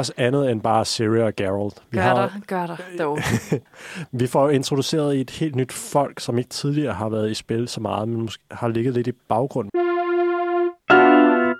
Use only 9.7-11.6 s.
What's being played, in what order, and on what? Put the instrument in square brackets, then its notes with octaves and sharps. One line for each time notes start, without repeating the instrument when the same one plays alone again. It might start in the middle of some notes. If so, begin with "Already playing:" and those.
[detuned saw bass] F4
[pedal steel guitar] B3 F4 E5 [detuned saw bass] D4 [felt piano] F#4 F6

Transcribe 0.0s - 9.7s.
også andet end bare Syria og Geralt. Vi gør har, der, gør der, dog. vi får introduceret et helt nyt folk, som ikke tidligere har været i spil så meget, men måske har ligget lidt i baggrund.